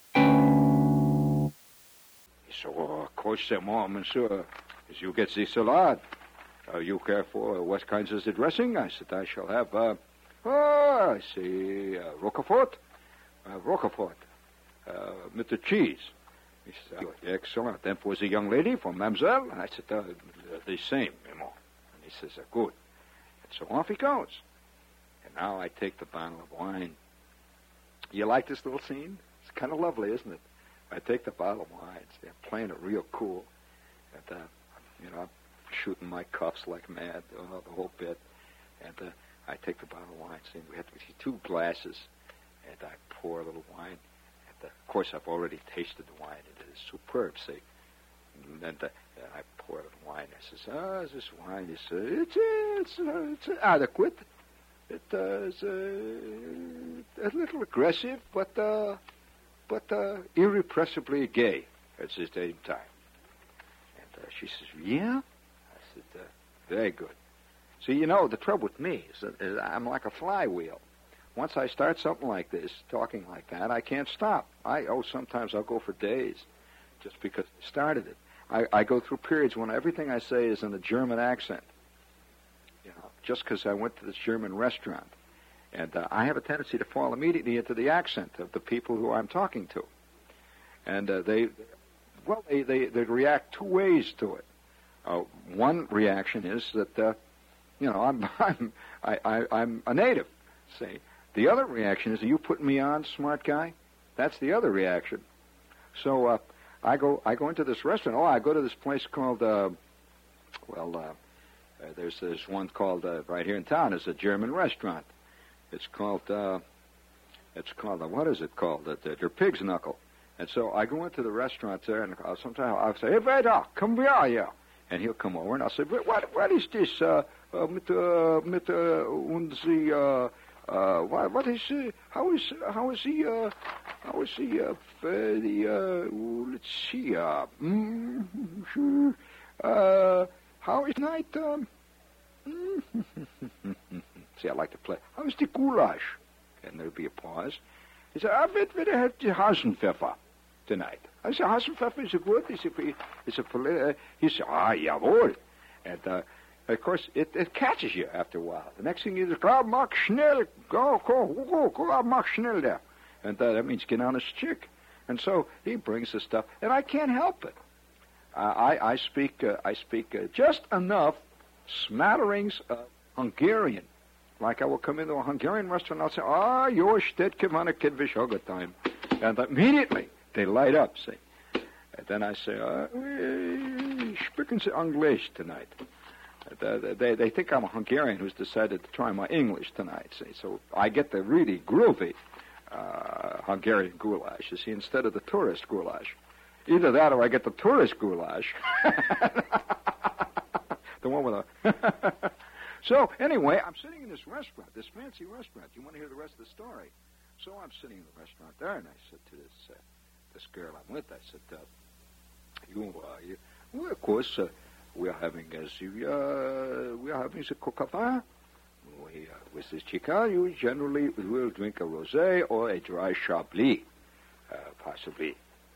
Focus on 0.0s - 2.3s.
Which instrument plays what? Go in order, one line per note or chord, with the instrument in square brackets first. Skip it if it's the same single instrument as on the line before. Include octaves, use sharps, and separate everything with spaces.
[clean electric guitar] D2 C#4 B4 G5